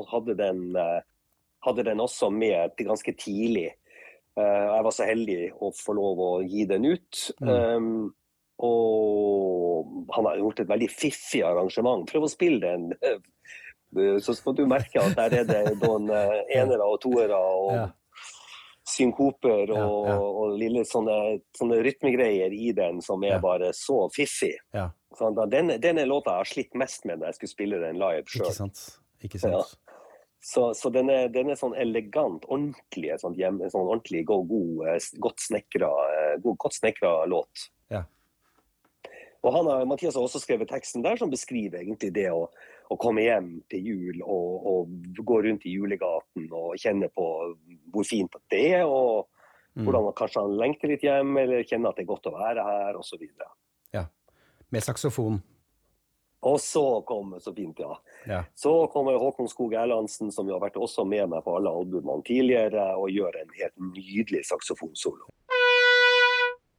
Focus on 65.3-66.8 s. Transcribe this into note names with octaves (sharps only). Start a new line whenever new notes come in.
B4